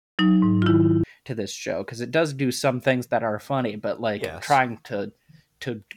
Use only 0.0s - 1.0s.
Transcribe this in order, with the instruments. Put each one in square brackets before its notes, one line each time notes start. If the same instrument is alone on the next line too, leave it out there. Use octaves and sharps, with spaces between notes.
[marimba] F#3 D#4
G#2
F4
D#3 E4